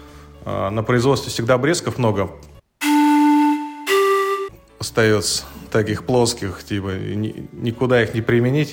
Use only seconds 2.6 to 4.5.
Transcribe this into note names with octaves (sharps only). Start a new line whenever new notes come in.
D4
G4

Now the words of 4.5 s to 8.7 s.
остается таких плоских, типа, ни, никуда их не применить.